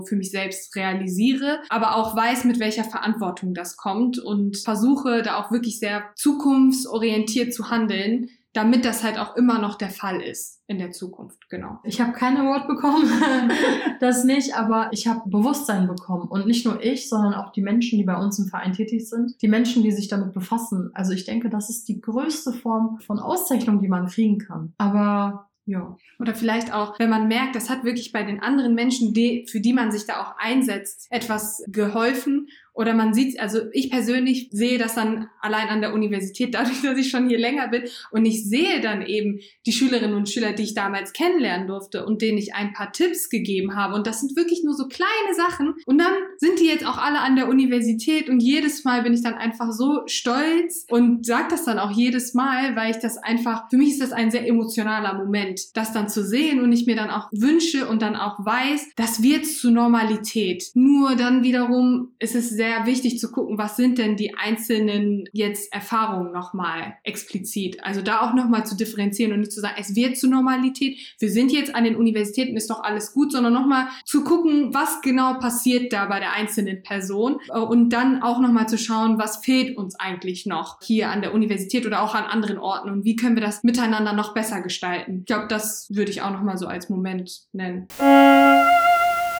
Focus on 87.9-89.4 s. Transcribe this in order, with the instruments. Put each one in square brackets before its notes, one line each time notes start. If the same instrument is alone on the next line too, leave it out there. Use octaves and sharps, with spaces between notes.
[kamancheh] C#4 [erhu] F5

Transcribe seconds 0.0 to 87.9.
für mich selbst realisiere, aber auch weiß, mit welcher Verantwortung das kommt und versuche da auch wirklich sehr zukunftsorientiert zu handeln, damit das halt auch immer noch der Fall ist in der Zukunft, genau. Ich habe kein Award bekommen, das nicht, aber ich habe Bewusstsein bekommen und nicht nur ich, sondern auch die Menschen, die bei uns im Verein tätig sind, die Menschen, die sich damit befassen. Also ich denke, das ist die größte Form von Auszeichnung, die man kriegen kann. Aber ja. Oder vielleicht auch, wenn man merkt, das hat wirklich bei den anderen Menschen, die, für die man sich da auch einsetzt, etwas geholfen oder man sieht, also ich persönlich sehe das dann allein an der Universität, dadurch, dass ich schon hier länger bin und ich sehe dann eben die Schülerinnen und Schüler, die ich damals kennenlernen durfte und denen ich ein paar Tipps gegeben habe. Und das sind wirklich nur so kleine Sachen. Und dann sind die jetzt auch alle an der Universität und jedes Mal bin ich dann einfach so stolz und sage das dann auch jedes Mal, weil ich das einfach, für mich ist das ein sehr emotionaler Moment, das dann zu sehen und ich mir dann auch wünsche und dann auch weiß, das wird zu Normalität. Nur dann wiederum ist es sehr sehr wichtig zu gucken, was sind denn die einzelnen jetzt Erfahrungen nochmal explizit. Also da auch nochmal zu differenzieren und nicht zu sagen, es wird zur Normalität, wir sind jetzt an den Universitäten, ist doch alles gut, sondern nochmal zu gucken, was genau passiert da bei der einzelnen Person und dann auch nochmal zu schauen, was fehlt uns eigentlich noch hier an der Universität oder auch an anderen Orten und wie können wir das miteinander noch besser gestalten. Ich glaube, das würde ich auch nochmal so als Moment nennen.